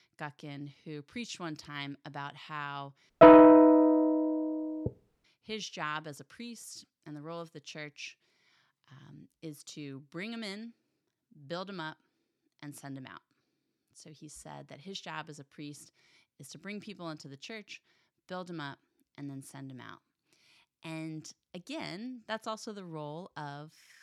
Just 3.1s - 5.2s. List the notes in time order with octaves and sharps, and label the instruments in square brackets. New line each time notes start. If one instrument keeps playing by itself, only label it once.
[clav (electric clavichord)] D#4 B4 D#5 E5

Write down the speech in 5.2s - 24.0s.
his job as a priest and the role of the church um, is to bring them in, build them up, and send them out. So he said that his job as a priest is to bring people into the church, build them up, and then send them out. And again, that's also the role of